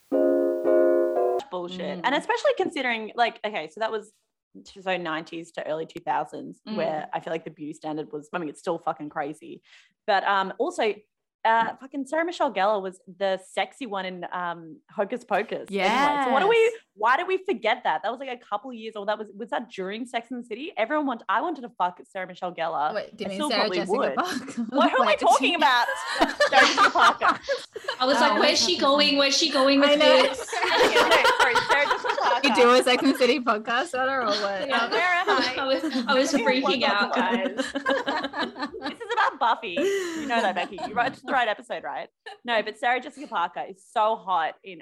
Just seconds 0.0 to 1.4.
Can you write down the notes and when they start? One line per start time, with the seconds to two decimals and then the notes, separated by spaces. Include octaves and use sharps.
0.12 C#4 F4 G#4 C5 D#5
0.64 C#4 F4 G#4 C5 D#5
1.16 F#4 B4 D5 F5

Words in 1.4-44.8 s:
such bullshit. And Mm. especially considering, like, okay, so that was so 90s to early 2000s, Mm. where I feel like the beauty standard was, I mean, it's still fucking crazy. But um, also, uh, fucking Sarah Michelle Gellar was the sexy one in um, Hocus Pocus. Anyway, so what do we, why do we forget that? That was like a couple years old. That was, was that during Sex and the City? Everyone wanted, I wanted to fuck Sarah Michelle Gellar. Wait, do you I mean Sarah Jessica would. Parker? What, who am I Wait, talking about? Sarah Jessica Parker. I was Oh, like, where's she going? Where's she going with I this? Sorry, Sarah Jessica Parker. You do a Sex and the City podcast on her or what? Yeah. Um, Sarah, hi. I was, I was freaking out, guys. this is about Buffy. You know that, Becky. You wrote the right episode, right? No, but Sarah Jessica Parker is so hot in.